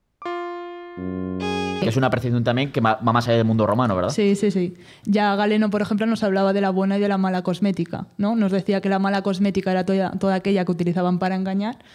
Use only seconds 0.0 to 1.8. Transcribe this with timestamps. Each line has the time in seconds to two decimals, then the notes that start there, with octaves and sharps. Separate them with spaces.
0.22 F4 D6
0.97 F#2
1.40 G#4